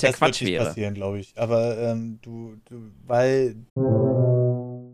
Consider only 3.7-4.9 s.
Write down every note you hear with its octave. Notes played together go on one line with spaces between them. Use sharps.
C3
A2
C3
B2